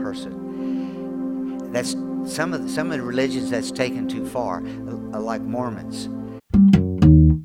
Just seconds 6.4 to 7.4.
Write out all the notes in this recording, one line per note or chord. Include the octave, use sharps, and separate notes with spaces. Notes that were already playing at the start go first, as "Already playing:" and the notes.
G3
F#2
D#2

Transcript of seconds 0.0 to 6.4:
person. That's some of the, some of the religions that's taken too far, uh, like Mormons.